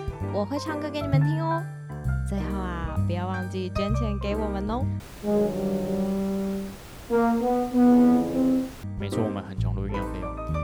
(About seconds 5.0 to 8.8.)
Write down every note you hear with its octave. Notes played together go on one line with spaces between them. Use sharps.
G2 D#3 F#3 G#3
G3
G3
A#3
B3
F2 C#3 E3 B3
C4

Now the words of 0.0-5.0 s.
我会唱歌给你们听哦。最后啊，不要忘记捐钱给我们哦。